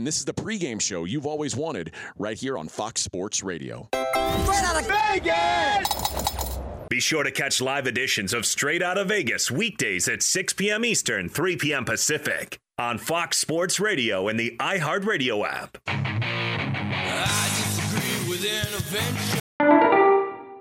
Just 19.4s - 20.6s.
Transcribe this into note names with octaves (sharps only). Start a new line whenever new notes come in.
D4
E4
A#4
G4